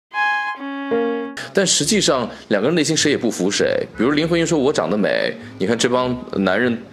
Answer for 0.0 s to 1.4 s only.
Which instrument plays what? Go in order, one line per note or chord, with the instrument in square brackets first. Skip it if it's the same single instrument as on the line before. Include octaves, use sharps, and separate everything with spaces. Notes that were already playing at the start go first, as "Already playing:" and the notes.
[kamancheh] G#5 C6
C#4
[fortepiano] A#3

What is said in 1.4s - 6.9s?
但实际上两个人内心谁也不服谁。比如林徽因说：“我长得美，你看这帮男人。”